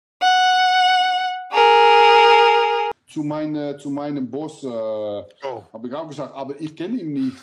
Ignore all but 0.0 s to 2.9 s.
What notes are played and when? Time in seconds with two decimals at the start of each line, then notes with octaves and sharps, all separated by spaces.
0.22 F#5
1.52 G#4 A#4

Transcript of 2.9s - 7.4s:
zu, meine, zu meinem Boss. Äh, oh. Habe ich auch gesagt, aber ich kenne ihn nicht.